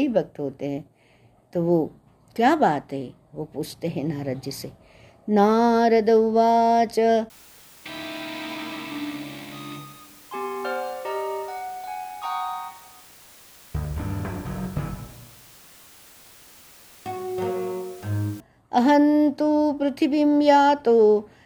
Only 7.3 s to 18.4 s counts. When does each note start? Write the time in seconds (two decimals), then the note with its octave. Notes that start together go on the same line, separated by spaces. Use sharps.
7.86 C#2 A#3 D#4 E4 G4
8.92 D4
9.48 D#6
10.31 B3 G4 G#5 C6
10.65 C5 D5 F#5 F6
11.05 G4 D5 D#5 A#5
11.48 F#5
11.84 F#5 G#5
12.22 F#5 G5 A#5 C#6 D#6
13.74 D2
13.96 D#1 D2 G2 D4
14.28 F2 D4
14.45 F#1 B1 F#3
14.76 F#1 A#2 D3 E3
17.06 F#4
17.38 F#3 A#3
18.03 G#2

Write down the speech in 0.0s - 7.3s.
ही भक्त होते हैं। तो वो क्या बात है? वो पूछते हैं नारद जी से। नारद उवाच,